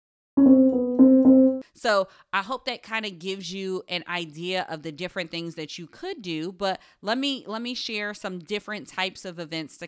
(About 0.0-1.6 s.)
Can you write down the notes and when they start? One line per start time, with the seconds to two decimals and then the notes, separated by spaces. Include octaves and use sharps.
0.37 C#4
0.46 C4
0.72 B3
0.99 C4
1.25 C4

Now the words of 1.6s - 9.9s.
So, I hope that kind of gives you an idea of the different things that you could do, but let me let me share some different types of events to